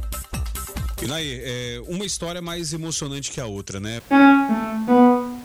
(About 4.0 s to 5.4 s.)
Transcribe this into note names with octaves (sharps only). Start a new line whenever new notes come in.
C#4
A3
B3